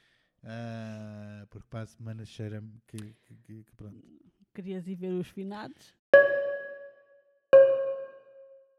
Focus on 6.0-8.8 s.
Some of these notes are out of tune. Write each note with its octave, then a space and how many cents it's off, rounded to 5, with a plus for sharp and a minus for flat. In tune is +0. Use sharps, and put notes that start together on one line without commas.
C#5 +30
C#5 -40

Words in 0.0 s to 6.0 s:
ah, porque para a semana cheira-me que, que- que- que pronto. Querias ir ver os finados?